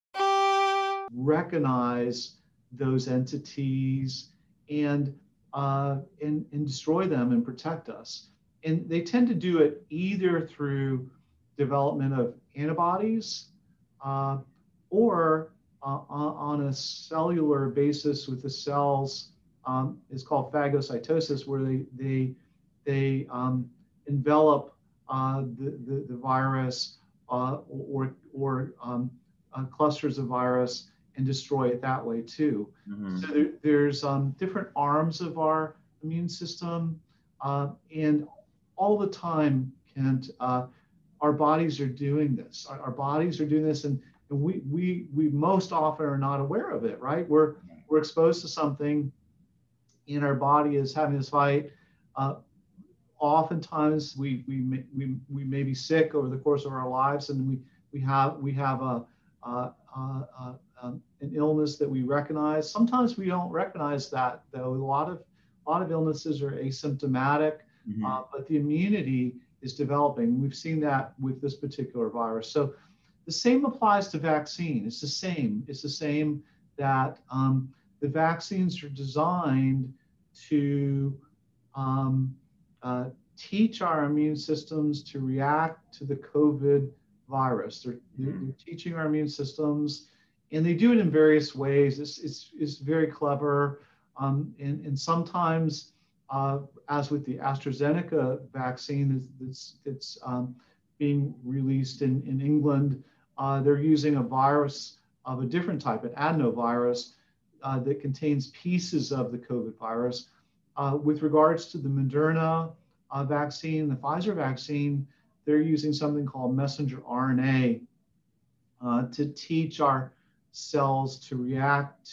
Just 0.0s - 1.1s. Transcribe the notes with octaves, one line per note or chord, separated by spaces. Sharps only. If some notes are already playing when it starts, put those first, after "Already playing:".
G4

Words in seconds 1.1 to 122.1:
recognize those entities and, uh, and, and destroy them and protect us. And they tend to do it either through development of antibodies uh, or uh, on a cellular basis with the cells um, is called phagocytosis, where they they they um, envelop uh, the, the, the virus uh, or or um, uh, clusters of virus and destroy it that way too. Mm-hmm. So there, there's um, different arms of our immune system, uh, and all the time, Kent, our bodies are doing this. Our, our bodies are doing this, and, and we we we most often are not aware of it. Right? We're we're exposed to something, and our body is having this fight. Uh, oftentimes we, we, may, we, we may be sick over the course of our lives and we, we have, we have a, a, a, um, an illness that we recognize. Sometimes we don't recognize that though. A lot of, a lot of illnesses are asymptomatic, mm-hmm. uh, but the immunity is developing. We've seen that with this particular virus. So the same applies to vaccine. It's the same. It's the same that um, the vaccines are designed to um, uh, teach our immune systems to react to the COVID virus. They're, they're, they're, teaching our immune systems, and they do it in various ways. It's, it's, it's very clever. Um, and, and sometimes, uh, as with the AstraZeneca vaccine that's, that's um, being released in, in England, uh, they're using a virus of a different type, an adenovirus, uh, that contains pieces of the COVID virus. Uh, with regards to the Moderna uh, vaccine, the Pfizer vaccine, they're using something called messenger RNA uh, to teach our cells to react